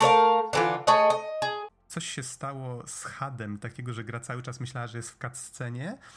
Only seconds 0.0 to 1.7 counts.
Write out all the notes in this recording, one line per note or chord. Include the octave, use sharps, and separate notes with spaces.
A3 A#4 C#5 F5
D3 E3 F4
A3 G#4 C#5 D#5
D#5
G#4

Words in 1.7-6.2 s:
coś się stało z hadem, takiego, że gra cały czas myślała, że jest w cutscenie